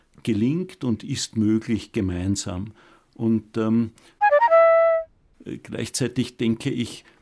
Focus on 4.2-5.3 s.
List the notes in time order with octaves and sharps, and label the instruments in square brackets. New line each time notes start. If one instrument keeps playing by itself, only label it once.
[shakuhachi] G#5
D5
A#5
E5